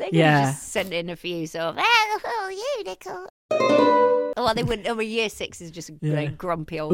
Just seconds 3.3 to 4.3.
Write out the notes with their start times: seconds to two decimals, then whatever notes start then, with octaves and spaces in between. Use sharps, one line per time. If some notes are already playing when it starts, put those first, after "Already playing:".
3.51 D#5
3.60 C5
3.69 D4
3.78 B4